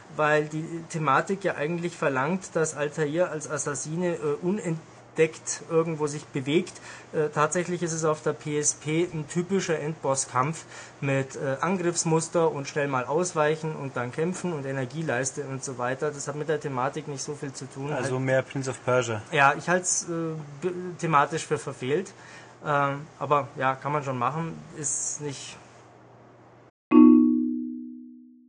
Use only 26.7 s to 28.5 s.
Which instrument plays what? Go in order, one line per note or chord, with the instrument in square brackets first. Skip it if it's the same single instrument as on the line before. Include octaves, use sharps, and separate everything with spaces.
[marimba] B3 D#4 F4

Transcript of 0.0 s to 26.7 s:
weil die Thematik ja eigentlich verlangt, dass Altair als Assassine äh, aufdeckt, irgendwo sich bewegt. Äh, tatsächlich ist es auf der PSP ein typischer Endbosskampf mit äh, Angriffsmuster und schnell mal ausweichen und dann kämpfen und Energieleiste und so weiter. Das hat mit der Thematik nicht so viel zu tun. Also mehr Prince of Persia. Ja, ich halte es äh, thematisch für verfehlt. Ähm, aber ja, kann man schon machen. Ist nicht.